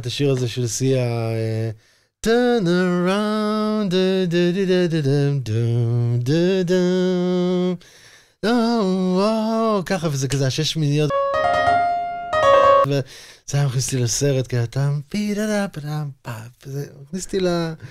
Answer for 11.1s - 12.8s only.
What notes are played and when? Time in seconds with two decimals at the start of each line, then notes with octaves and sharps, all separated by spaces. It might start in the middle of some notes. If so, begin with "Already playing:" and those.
Already playing: C#5
11.34 D#5
11.44 F5
11.54 D#5
11.67 F5
12.33 D#5
12.43 C#5
12.53 C5
12.63 C#5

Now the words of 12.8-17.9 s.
וזה היה מכניס אותי לסרט, כאילו, טאם פי דה דה פדם פאפ, זה מכניס אותי